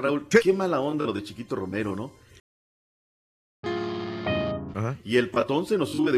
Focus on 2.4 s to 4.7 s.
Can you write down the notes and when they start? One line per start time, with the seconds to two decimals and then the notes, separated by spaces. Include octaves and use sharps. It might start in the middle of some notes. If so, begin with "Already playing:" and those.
3.64 F#2 A2 F4 G#4
4.26 E2 G2 C#3 D#5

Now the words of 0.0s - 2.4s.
Raúl, qué mala onda lo de Chiquito Romero, ¿no?